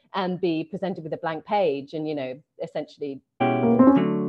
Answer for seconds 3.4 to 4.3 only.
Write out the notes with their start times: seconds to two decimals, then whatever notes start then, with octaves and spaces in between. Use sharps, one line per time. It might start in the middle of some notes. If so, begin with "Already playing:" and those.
Already playing: B2 G#3 C#4 E4 G4
3.63 A#3
3.71 B3
3.79 C4
3.87 C#4
3.96 D3 F#3 A3